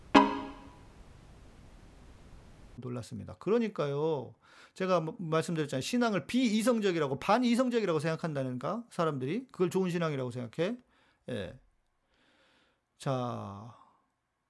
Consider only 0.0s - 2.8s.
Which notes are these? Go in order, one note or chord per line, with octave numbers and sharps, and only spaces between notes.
G#3 C#4 G#4 C5 A#5 B5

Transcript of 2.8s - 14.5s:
놀랐습니다. 그러니까요, 제가 뭐 말씀드렸잖아요. 신앙을 비이성적이라고, 반이성적이라고 생각한다는가? 사람들이. 그걸 좋은 신앙이라고 생각해. 예. 자,